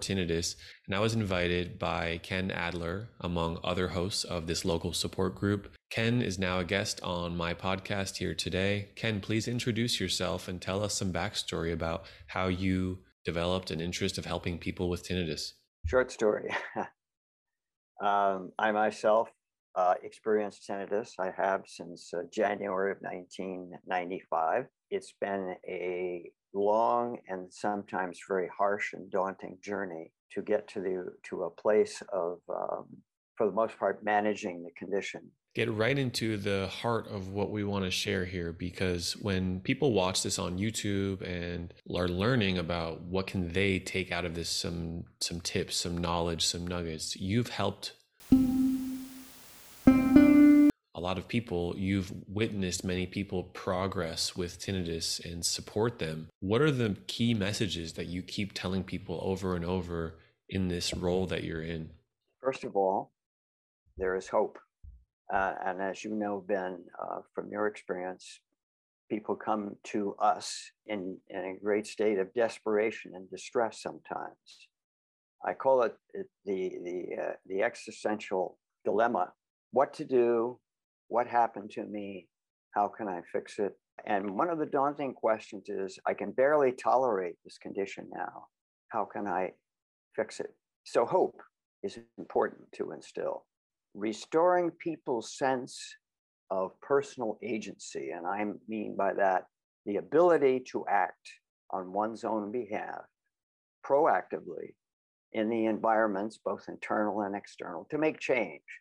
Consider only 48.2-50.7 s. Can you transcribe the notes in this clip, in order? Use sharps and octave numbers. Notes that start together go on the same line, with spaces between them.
C4
C4
D4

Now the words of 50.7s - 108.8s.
a lot of people, you've witnessed many people progress with tinnitus and support them. What are the key messages that you keep telling people over and over in this role that you're in? First of all, there is hope. Uh, and as you know, Ben, uh, from your experience, people come to us in, in a great state of desperation and distress sometimes. I call it the, the, uh, the existential dilemma what to do what happened to me? How can I fix it? And one of the daunting questions is I can barely tolerate this condition now. How can I fix it? So, hope is important to instill. Restoring people's sense of personal agency, and I mean by that the ability to act on one's own behalf proactively in the environments, both internal and external, to make change,